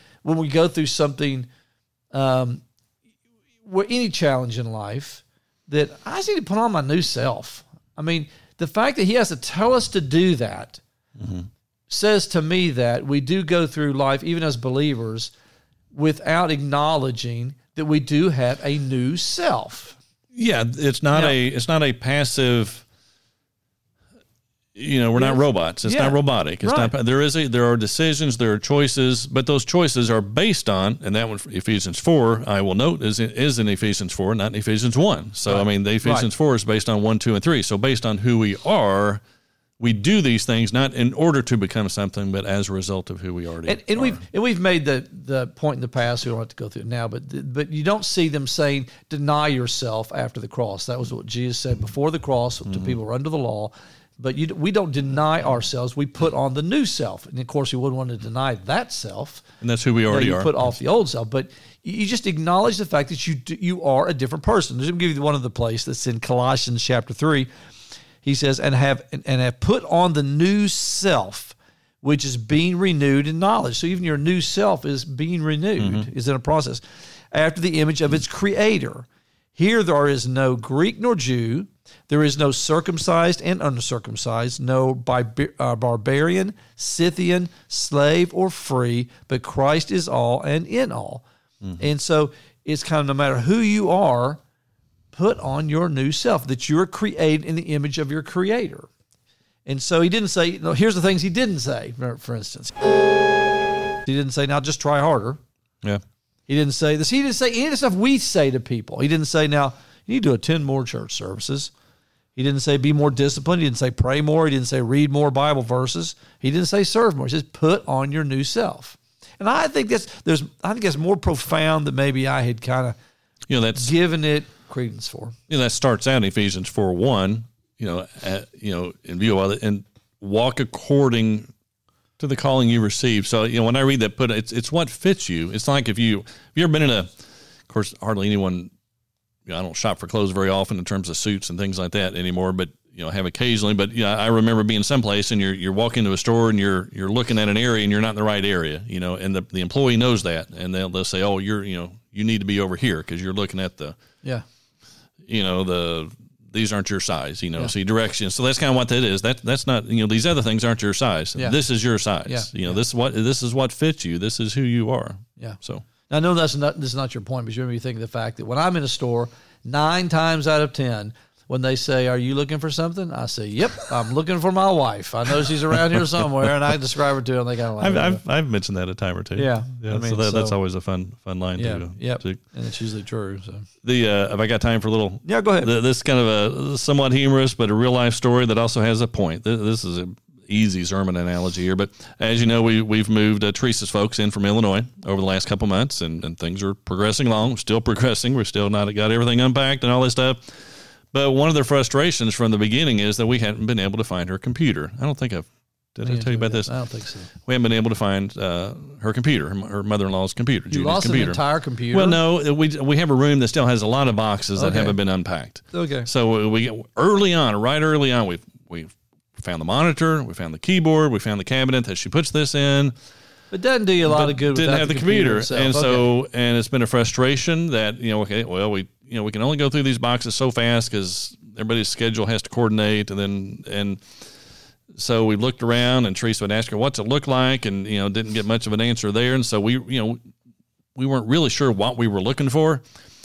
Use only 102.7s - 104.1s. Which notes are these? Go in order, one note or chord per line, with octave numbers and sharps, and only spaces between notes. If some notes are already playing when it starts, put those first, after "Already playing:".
C3 G#3 A3 G#5